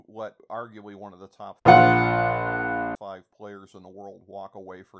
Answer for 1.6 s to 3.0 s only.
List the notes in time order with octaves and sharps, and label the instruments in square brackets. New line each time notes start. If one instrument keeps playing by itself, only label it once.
[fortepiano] A#1 F4 F#5 F#6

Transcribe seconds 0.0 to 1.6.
let arguably one of the top